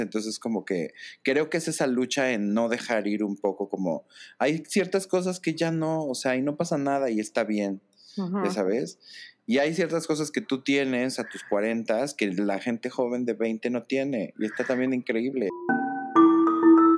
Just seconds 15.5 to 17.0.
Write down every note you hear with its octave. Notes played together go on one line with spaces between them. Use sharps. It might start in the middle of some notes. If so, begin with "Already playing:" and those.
Already playing: F4
C#4
E4 D6
D#6
E4
E6